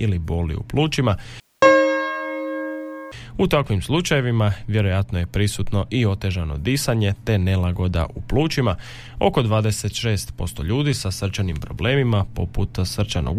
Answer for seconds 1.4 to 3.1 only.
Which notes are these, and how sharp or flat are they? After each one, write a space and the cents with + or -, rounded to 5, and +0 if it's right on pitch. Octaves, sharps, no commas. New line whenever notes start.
D#4 +0 C5 +45